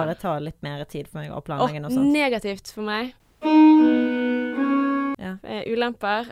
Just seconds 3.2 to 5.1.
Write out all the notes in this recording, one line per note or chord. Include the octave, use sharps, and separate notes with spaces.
D#4
B3
C#4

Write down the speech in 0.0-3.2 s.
bare tar litt mer tid for meg å planlegge noe sånt. negativt for meg.